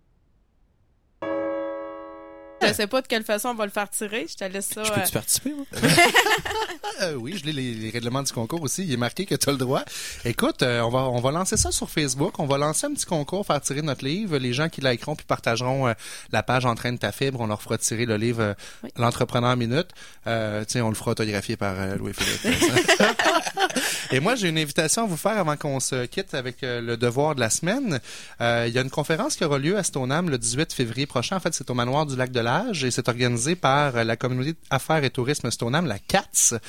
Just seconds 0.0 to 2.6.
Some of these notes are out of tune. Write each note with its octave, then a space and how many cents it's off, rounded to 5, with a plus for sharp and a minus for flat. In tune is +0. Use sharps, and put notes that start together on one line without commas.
E4 -30 G#4 +0 C#5 +0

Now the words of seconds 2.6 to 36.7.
Je sais pas de quelle façon on va le faire tirer. Je te laisse ça. Je euh, peux-tu participer, moi? Euh, oui, je lis les, les règlements du concours aussi. Il est marqué que tu as le droit. Écoute, euh, on va on va lancer ça sur Facebook. On va lancer un petit concours, faire tirer notre livre. Les gens qui likeront puis partageront euh, la page Entraîne ta fibre, on leur fera tirer le livre euh, Oui. L'entrepreneur minute. Euh, tiens, on le fera autographier par euh, Louis-Philippe. Et moi, j'ai une invitation à vous faire avant qu'on se quitte avec euh, le devoir de la semaine. Euh, il y a une conférence qui aura lieu à Stoneham le 18 février prochain. En fait, c'est au manoir du Lac de l'Âge et c'est organisé par euh, la communauté Affaires et Tourisme Stoneham, la CATS.